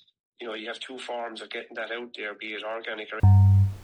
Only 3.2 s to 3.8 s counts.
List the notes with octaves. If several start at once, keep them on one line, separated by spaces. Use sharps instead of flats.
G2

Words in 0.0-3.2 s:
you know, you have two forms of getting that out there, be it organic or